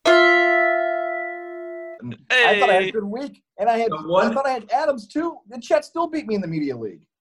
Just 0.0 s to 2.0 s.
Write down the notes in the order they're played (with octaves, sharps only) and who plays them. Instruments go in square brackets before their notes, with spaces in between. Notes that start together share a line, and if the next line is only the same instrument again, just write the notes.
[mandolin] F4 E5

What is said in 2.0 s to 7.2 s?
And hey. I thought I had a good week, and I had one, I thought I had Adams too. The Chet still beat me in the media league.